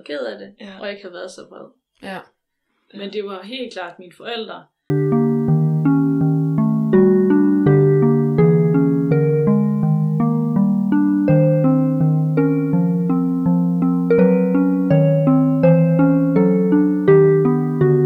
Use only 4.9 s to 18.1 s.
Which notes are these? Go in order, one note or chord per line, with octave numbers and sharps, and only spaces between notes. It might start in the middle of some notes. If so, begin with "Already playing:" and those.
Already playing: D3 D4 G4
A#3
D#3
C#4
D#3
A3
G3 F#4
D4
D3 G4
A#3
E3 G#4
C#4
D3 A#4
G#3
D#3
A#3
G3
D4
D#3 C5
C4
D#3
C#4 A#4
F3
C4
F3
C4
A#4
F#3 B4
C#4
D#3 C#5
C4
E3 C5
C#4
F#3 A4
D4
D#3 G4
B3
D3 F#4